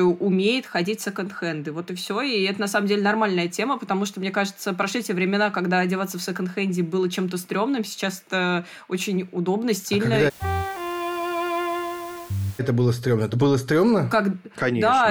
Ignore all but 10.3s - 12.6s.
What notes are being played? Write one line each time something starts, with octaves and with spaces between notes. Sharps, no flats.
F2 G4
F4
G2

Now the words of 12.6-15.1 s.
это было стрёмно? Это было стрёмно? Как... Конечно. Да,